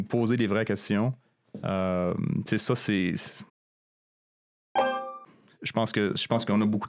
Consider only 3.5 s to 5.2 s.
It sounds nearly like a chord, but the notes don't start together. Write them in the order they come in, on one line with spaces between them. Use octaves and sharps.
G5 C5 D6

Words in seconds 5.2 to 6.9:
je pense que je pense qu'on a beaucoup